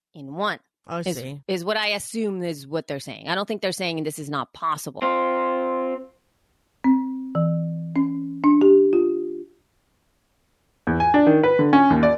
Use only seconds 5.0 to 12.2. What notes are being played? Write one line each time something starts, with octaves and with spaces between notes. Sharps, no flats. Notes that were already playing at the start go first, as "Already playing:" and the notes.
C4 F4
C4
E3
C#4
D4
G4
F4
E2
G#5
D4
D#3
B4
D3
C#4
D#2
D5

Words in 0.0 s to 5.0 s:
in one. I is, see. Is what I assume is what they're saying. I don't think they're saying this is not possible.